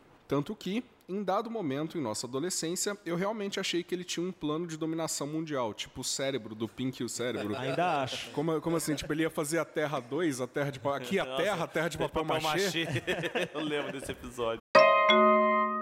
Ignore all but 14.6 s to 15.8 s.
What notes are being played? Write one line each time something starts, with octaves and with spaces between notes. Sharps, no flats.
C#5 D#5 E5 C6
A3 F#4